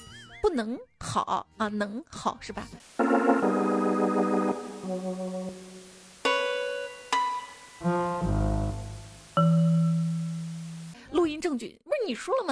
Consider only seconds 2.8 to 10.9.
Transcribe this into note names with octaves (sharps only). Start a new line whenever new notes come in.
A#3 C4 C#4 F4 A4 A#4
G3 B3 D#4 G#4
F#3
B4 C#5
B5
F3
G#1
E3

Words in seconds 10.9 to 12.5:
录音证据不是你说了吗？